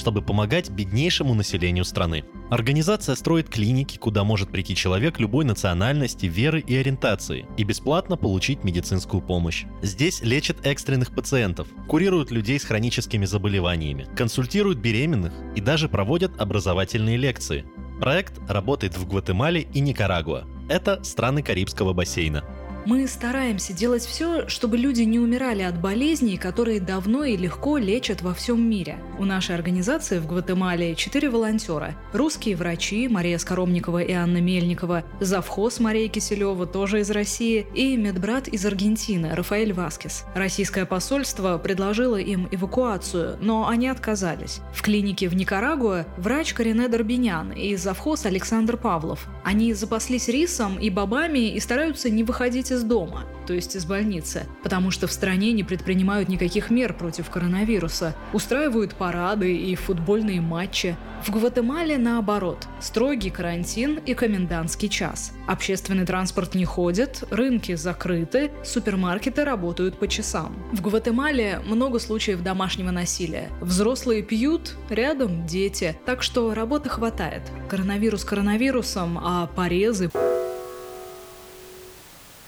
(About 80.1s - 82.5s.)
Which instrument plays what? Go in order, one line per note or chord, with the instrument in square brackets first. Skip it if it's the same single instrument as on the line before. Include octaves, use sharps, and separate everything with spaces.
[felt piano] F#4 G#4 B4 E5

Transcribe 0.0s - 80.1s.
чтобы помогать беднейшему населению страны. Организация строит клиники, куда может прийти человек любой национальности, веры и ориентации и бесплатно получить медицинскую помощь. Здесь лечат экстренных пациентов, курируют людей с хроническими заболеваниями, консультируют беременных и даже проводят образовательные лекции. Проект работает в Гватемале и Никарагуа. Это страны Карибского бассейна. Мы стараемся делать все, чтобы люди не умирали от болезней, которые давно и легко лечат во всем мире. У нашей организации в Гватемале четыре волонтера. Русские врачи Мария Скоромникова и Анна Мельникова, завхоз Мария Киселева, тоже из России, и медбрат из Аргентины Рафаэль Васкес. Российское посольство предложило им эвакуацию, но они отказались. В клинике в Никарагуа врач Карине Дорбинян и завхоз Александр Павлов. Они запаслись рисом и бобами и стараются не выходить из из дома, то есть из больницы, потому что в стране не предпринимают никаких мер против коронавируса, устраивают парады и футбольные матчи. В Гватемале наоборот, строгий карантин и комендантский час. Общественный транспорт не ходит, рынки закрыты, супермаркеты работают по часам. В Гватемале много случаев домашнего насилия. Взрослые пьют, рядом дети, так что работы хватает. Коронавирус коронавирусом, а порезы,